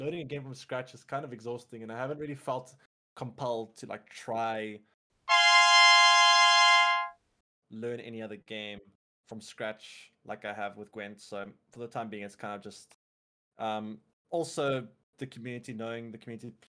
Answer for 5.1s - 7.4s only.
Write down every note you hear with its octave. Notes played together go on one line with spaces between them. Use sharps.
F5 G#5 C6